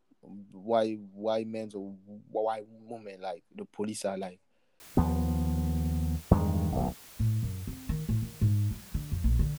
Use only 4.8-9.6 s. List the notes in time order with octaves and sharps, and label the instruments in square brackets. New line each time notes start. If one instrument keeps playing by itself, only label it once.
[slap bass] D#2 F3 B3
E2 G2 D#3 G#3
D1 B1
[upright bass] A2
F#2
C4
D#3
A2
D#3
G#2
F#3
D3
F2
A#1
D3